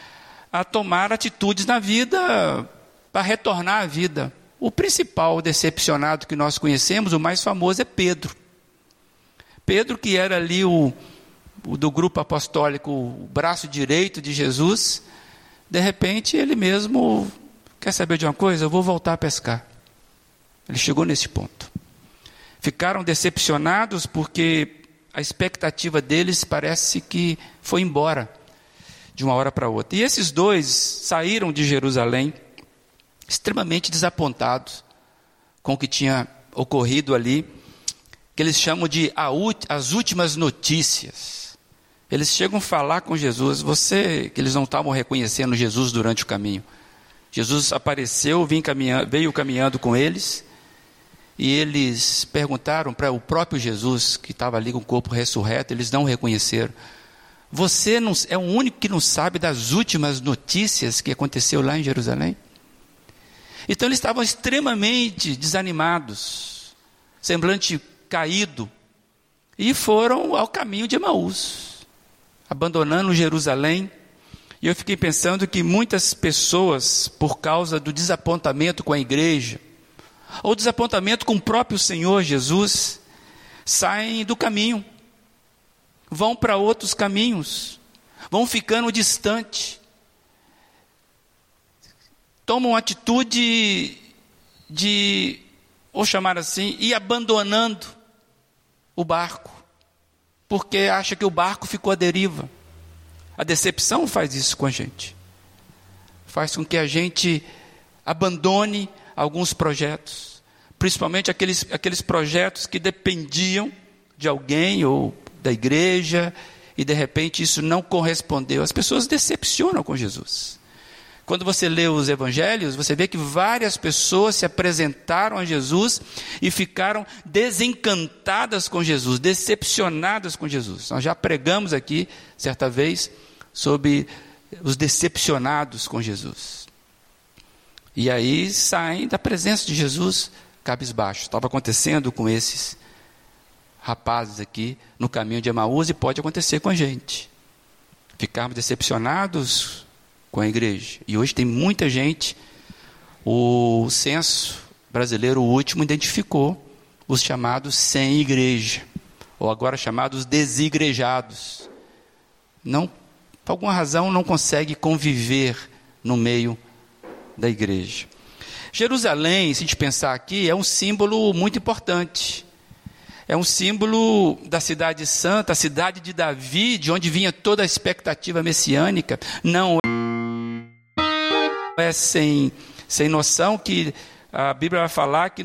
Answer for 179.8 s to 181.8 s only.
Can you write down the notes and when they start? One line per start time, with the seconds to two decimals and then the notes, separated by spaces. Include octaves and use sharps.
179.84 A#2 C7
180.98 D#4 E6 B6
181.31 G4 A#4 G#5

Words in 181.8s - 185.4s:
é sem, sem noção que a Bíblia vai falar que